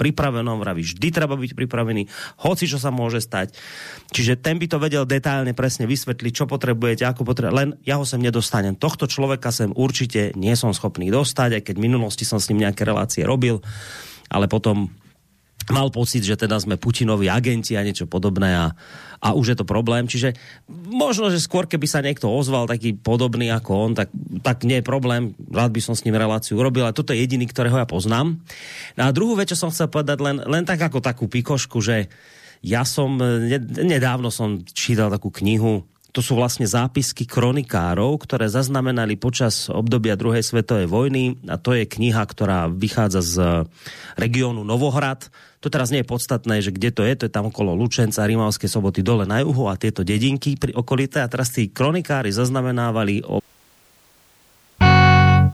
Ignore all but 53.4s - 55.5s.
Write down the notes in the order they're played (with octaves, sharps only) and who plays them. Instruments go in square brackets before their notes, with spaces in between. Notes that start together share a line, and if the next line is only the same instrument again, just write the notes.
[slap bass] F#2 C#3 [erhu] F#4